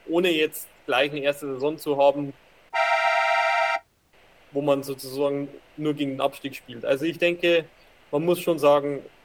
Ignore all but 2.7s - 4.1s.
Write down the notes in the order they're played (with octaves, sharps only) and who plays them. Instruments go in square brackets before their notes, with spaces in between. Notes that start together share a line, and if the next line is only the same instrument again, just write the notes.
[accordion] E5 F5 G5 A#5